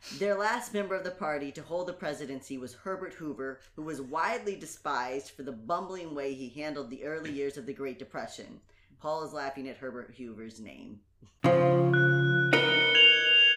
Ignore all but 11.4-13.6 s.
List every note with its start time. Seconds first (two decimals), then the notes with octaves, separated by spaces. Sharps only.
11.44 C#3 F3
11.94 F#6
12.53 A#4 B4 D#5 C#7 G7
12.95 G#6 F7 F#7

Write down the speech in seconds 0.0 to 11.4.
their last member of the party to hold the presidency was Herbert Hoover, who was widely despised for the bumbling way he handled the early years of the Great Depression. Paul is laughing at Herbert Hoover's name.